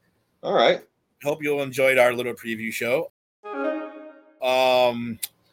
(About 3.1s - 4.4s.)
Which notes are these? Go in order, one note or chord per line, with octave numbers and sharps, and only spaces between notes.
G#4
C#4
D#4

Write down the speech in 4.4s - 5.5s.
Um